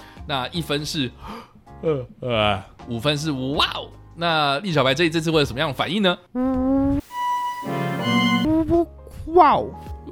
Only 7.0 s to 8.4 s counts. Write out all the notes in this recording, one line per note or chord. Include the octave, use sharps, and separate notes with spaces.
B5
C#3 F3 G3 A3 F4
A#2 F#3 B3 C6 F#6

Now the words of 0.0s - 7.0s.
那一分是呃呃，五分是哇哦。那栗小白这这次会有什么样的反应呢？